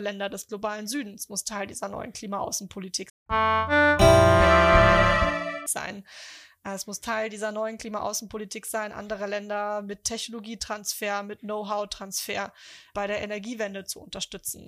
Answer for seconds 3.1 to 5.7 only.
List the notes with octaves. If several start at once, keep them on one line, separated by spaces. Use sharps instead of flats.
F2 A3
D4
A#1 F#2 F3 G3 E4
D#2 D5 E5
D1 G#2
D4